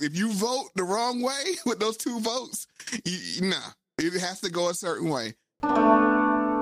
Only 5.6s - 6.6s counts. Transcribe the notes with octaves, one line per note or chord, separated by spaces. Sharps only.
D4
B3
A3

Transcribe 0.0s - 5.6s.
If you vote the wrong way with those two votes, you- nah, it has to go a certain way.